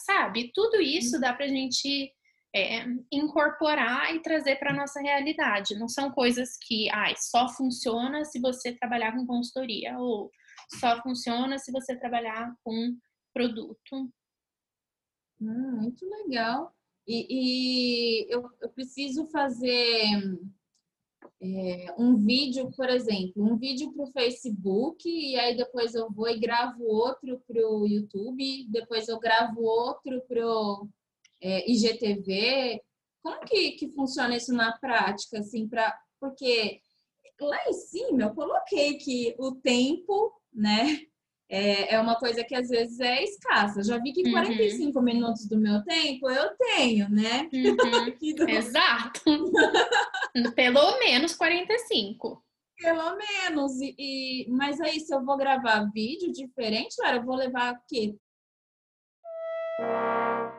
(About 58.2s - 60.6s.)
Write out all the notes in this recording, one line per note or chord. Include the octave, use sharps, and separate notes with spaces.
E5
C2 A#3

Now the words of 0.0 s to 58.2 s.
sabe? Tudo isso dá pra gente é, incorporar e trazer para nossa realidade. Não são coisas que, ai, só funciona se você trabalhar com consultoria, ou só funciona se você trabalhar com produto. Hum, muito legal. E, e eu, eu, preciso fazer é, um vídeo, por exemplo, um vídeo para o Facebook, e aí depois eu vou e gravo outro para o YouTube, depois eu gravo outro para o é, IGTV. Como que, que funciona isso na prática, assim, pra, porque lá em cima eu coloquei que o tempo né? É, é uma coisa que às vezes é escassa. Já vi que 45 uhum. minutos do meu tempo eu tenho, né? Uhum. Exato. Pelo menos 45. Pelo menos. E, e, mas aí, se eu vou gravar vídeo diferente, cara, eu vou levar o quê?